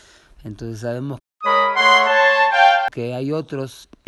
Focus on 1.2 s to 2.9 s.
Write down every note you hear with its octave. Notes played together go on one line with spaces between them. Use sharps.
G#3 A#4 C#5 B5 D#6
A3 C#5 F#5 C6
C#5 A5
F5 G5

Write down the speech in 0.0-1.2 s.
Entonces sabemos